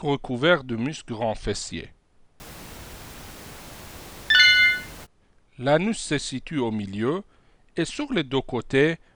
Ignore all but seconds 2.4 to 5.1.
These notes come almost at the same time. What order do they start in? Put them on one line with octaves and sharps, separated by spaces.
A6 F#6 C7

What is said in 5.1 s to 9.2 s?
L'anus se situe au milieu et sur les deux côtés,